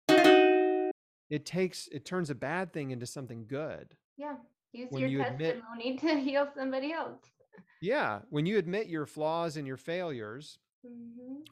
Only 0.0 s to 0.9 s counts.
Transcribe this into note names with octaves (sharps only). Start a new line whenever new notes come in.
D#4 F#4
F4
D#4 F#4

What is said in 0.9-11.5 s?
it takes it turns a bad thing into something good Yeah. Use When your you admit- testimony to heal somebody else. Yeah when you admit your flaws and your failures Mhm.